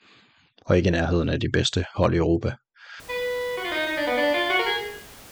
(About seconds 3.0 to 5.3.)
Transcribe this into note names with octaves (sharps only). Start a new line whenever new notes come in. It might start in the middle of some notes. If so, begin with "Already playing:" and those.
B4
F#4
F4
D#4
D#4
D4
B3
D4
F4
F#4
A#4
G#4